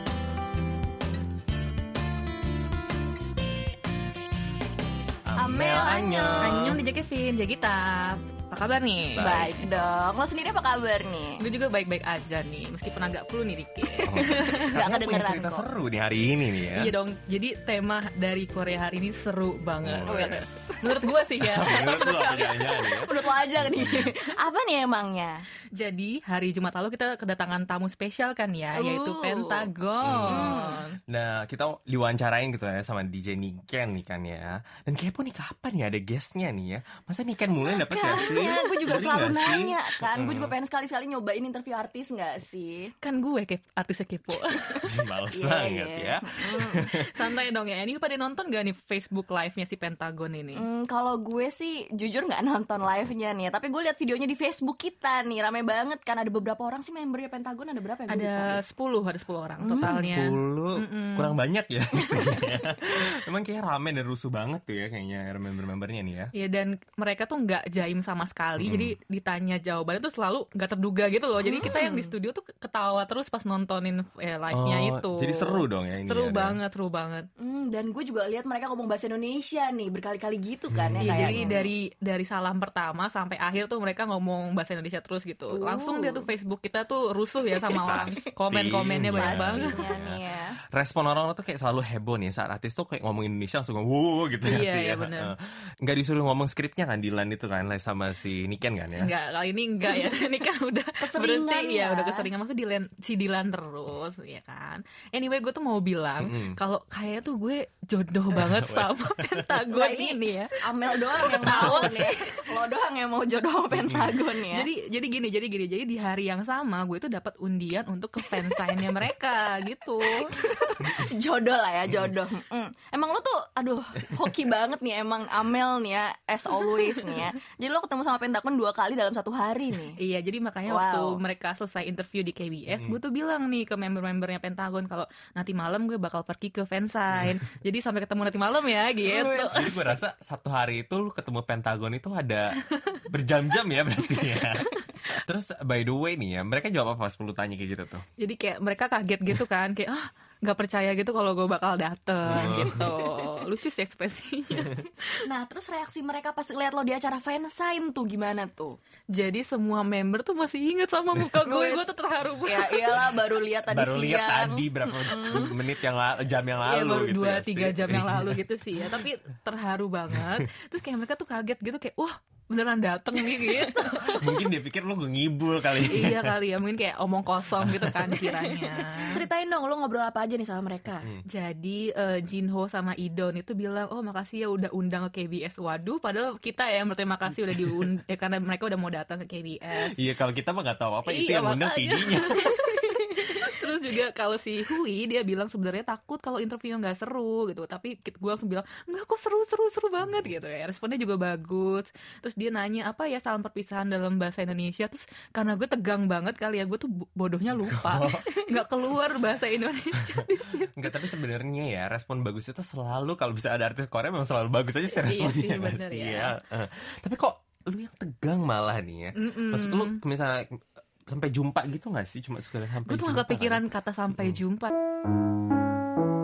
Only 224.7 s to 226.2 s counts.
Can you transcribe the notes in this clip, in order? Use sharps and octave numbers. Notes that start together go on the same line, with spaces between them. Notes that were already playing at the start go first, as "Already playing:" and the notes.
Already playing: E4
G#2
C#4
E3